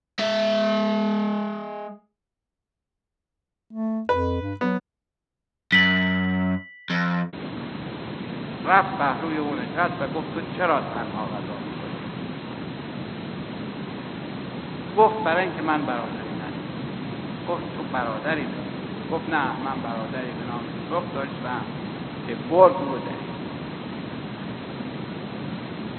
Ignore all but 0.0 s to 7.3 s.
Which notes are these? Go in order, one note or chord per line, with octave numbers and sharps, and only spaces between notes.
G#3 E5
A3
F2 B4
G2
F#3 B3
F#2 B6 F#7
F2